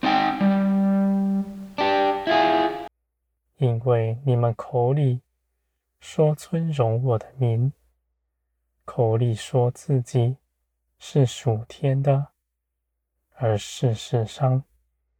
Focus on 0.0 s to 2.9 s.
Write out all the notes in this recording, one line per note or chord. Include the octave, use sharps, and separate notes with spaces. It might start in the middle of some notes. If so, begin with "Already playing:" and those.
C4 D#4 D#5 G5
G3
D4 G4
E4 F4 G#4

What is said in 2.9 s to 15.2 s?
因为你们口里说尊荣我的名，口里说自己是属天的，而事实上，